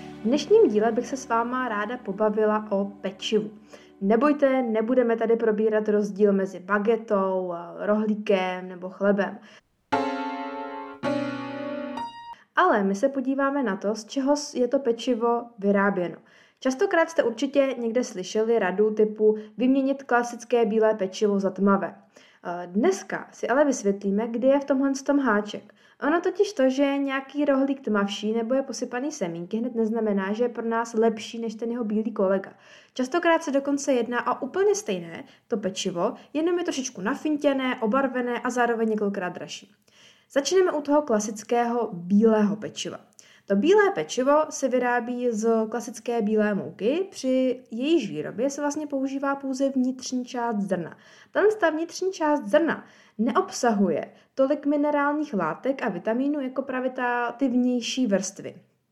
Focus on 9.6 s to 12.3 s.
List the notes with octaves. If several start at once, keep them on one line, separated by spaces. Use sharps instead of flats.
C4 C#4 G#4 A4 F5 A5
B2 C#4 D4
A#5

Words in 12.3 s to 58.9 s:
ale my se podíváme na to, z čeho je to pečivo vyráběno. Častokrát jste určitě někde slyšeli radu typu vyměnit klasické bílé pečivo za tmavé. Dneska si ale vysvětlíme, kdy je v tomhle tom háček. Ono totiž to, že je nějaký rohlík tmavší nebo je posypaný semínky, hned neznamená, že je pro nás lepší než ten jeho bílý kolega. Častokrát se dokonce jedná o úplně stejné, to pečivo, jenom je trošičku nafintěné, obarvené a zároveň několikrát dražší. Začneme u toho klasického bílého pečiva. To bílé pečivo se vyrábí z klasické bílé mouky, při jejíž výrobě se vlastně používá pouze vnitřní část zrna. ta vnitřní část zrna neobsahuje tolik minerálních látek a vitamínů jako právě ta, ty vnější vrstvy.